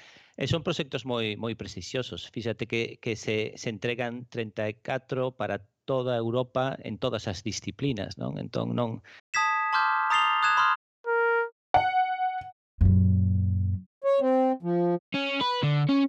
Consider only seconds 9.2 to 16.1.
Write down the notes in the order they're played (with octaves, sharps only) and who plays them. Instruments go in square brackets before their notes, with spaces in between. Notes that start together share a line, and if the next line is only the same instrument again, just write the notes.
[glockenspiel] A5 D#6 G#6 B6 E7
A5 C6 D6 F6 G6
A#5 D#6 A6 C7 F7 G7
D#6 F#6 G#6 E7
B5 C6 D#6 F6
[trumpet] A#4
[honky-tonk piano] F#5
[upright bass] F#2 A#2
[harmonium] C#5
C4
F3
[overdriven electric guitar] C#4
B4
D3
C#4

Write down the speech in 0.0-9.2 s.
E son proxectos moi moi prestixiosos. Fíxate que, que se, se entregan 34 para toda Europa en todas as disciplinas, non? Entón non